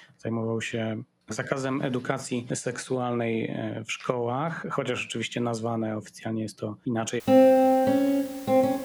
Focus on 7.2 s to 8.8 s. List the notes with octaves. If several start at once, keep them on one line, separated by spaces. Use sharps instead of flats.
C4
C#4
C4
C#4